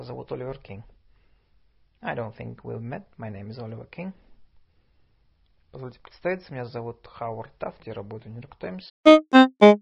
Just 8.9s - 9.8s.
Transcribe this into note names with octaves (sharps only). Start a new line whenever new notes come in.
D#4
C4
G#3